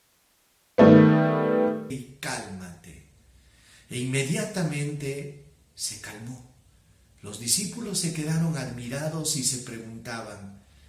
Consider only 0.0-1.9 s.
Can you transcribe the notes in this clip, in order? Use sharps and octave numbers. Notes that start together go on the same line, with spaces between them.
D#3 G3 A3 B3